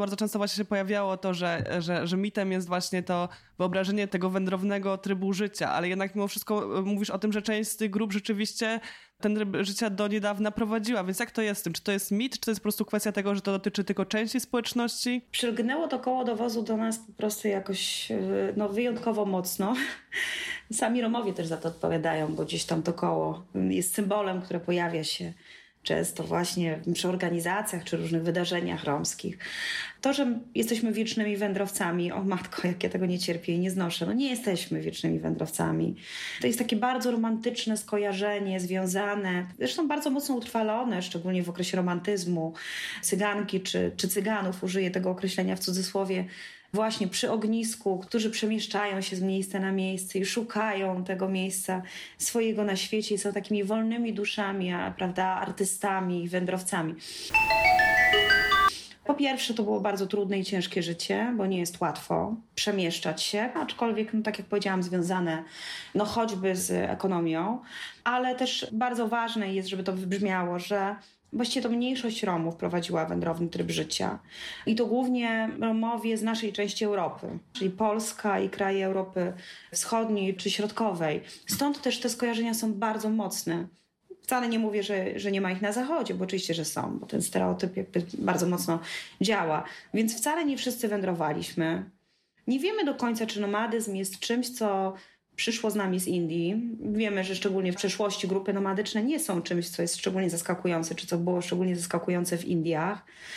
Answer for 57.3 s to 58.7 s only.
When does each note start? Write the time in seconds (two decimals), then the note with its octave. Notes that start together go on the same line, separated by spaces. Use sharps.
57.34 A5
57.50 E5
57.65 F#5
57.79 A6
57.97 B6
58.13 G#4
58.30 G6
58.52 D6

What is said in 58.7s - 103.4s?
Po pierwsze, to było bardzo trudne i ciężkie życie, bo nie jest łatwo przemieszczać się, aczkolwiek, no, tak jak powiedziałam, związane no, choćby z ekonomią, ale też bardzo ważne jest, żeby to wybrzmiało, że Właściwie to mniejszość Romów prowadziła wędrowny tryb życia. I to głównie Romowie z naszej części Europy, czyli Polska i kraje Europy Wschodniej czy Środkowej. Stąd też te skojarzenia są bardzo mocne. Wcale nie mówię, że, że nie ma ich na zachodzie, bo oczywiście, że są, bo ten stereotyp jakby bardzo mocno działa. Więc wcale nie wszyscy wędrowaliśmy. Nie wiemy do końca, czy nomadyzm jest czymś, co przyszło z nami z Indii. Wiemy, że szczególnie w przeszłości grupy nomadyczne nie są czymś, co jest szczególnie zaskakujące, czy co było szczególnie zaskakujące w Indiach.